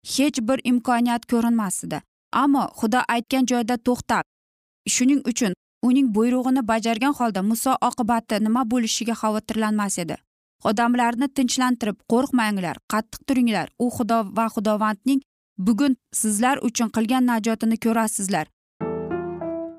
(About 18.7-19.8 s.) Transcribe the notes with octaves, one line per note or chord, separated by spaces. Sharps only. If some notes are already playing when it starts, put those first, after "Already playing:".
E2 E3 G3 A4
F4
E4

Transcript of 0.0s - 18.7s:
hech bir imkoniyat ko'rinmasdi. Ammo xudo aytgan joyda to'xtab shuning uchun uning buyrug'ini bajargan holda muso oqibati nima bo'lishiga xavotirlanmas edi. Odamlarni tinchlantirib qo'rqmanglar qattiq turinglar. U xudo va xudovandning bugun sizlar uchun qilgan najotini ko'rasizlar.